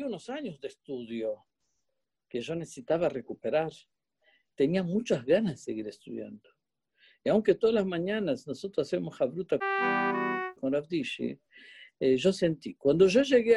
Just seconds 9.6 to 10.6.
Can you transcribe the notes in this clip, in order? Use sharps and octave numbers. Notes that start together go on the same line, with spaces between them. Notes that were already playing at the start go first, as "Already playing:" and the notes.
Already playing: G4
E3 G3 B3
F#4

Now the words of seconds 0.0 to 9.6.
unos años de estudio que yo necesitaba recuperar. Tenía muchas ganas de seguir estudiando. Y aunque todas las mañanas nosotros hacemos jabruta